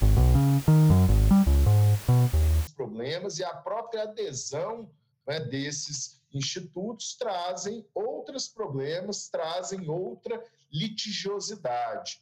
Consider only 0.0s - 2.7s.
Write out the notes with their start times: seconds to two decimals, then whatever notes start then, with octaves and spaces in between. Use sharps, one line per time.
0.02 G#1
0.17 B1
0.35 C#3
0.68 D#3
0.90 F#2
1.09 G#1
1.31 G3
1.47 C#2
1.66 G#2
2.08 B2
2.33 D#2